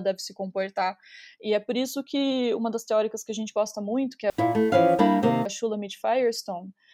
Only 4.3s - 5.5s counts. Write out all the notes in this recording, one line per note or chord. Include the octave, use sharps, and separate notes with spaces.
A#2 E4
A3
E3 F3 C#4 E4 F5
G3 A#3 D4 E4 G4
C3 D#3 A#3